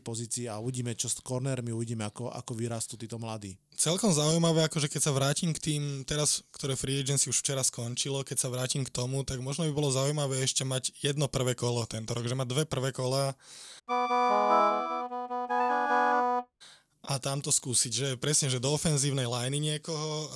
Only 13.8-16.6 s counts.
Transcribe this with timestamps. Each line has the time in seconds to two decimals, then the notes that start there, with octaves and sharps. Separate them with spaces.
13.89 B3 D6
14.09 B3
14.29 G#3
14.50 E4
14.69 B3
14.89 B3
15.10 B3
15.29 B3
15.49 B3 G#5
15.59 A5
15.69 D4 G#5
15.89 B3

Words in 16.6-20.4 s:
a tam to skúsiť, že presne, že do ofenzívnej liney niekoho